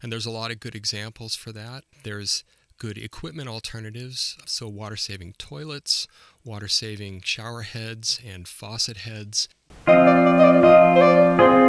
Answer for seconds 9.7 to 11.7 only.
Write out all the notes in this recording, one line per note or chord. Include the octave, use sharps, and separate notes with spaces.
F3 C4 F4 D#5
D5
D5
D#5
D5
F3 C4 F4 D#5
C5
D5
C4 F4 G#4 C5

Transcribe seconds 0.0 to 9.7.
And there's a lot of good examples for that. There's good equipment alternatives, so water saving toilets, water saving shower heads and faucet heads,